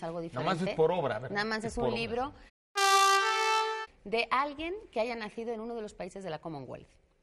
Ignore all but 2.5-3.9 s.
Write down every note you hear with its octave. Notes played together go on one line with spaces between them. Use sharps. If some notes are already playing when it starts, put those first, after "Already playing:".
G4
A4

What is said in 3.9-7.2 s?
de alguien que haya nacido en uno de los países de la Commonwealth